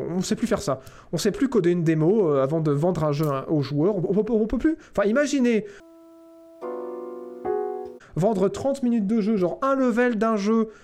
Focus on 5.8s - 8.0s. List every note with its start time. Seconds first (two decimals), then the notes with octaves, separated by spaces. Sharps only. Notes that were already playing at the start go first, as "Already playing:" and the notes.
Already playing: E4
6.61 F#3 B3 D4 F4
7.45 F#4 G#4